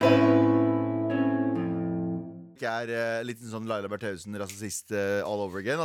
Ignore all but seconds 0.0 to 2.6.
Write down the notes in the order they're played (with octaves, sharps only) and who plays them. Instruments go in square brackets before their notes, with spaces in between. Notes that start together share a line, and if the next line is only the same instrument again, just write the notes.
[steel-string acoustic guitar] A2 B4 E5 [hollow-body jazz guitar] C4 C#4 E4
[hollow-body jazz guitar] C4 C#4
F2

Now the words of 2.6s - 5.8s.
ikke er uh, litt sånn Laila Bertheussen, rasist uh, all over again?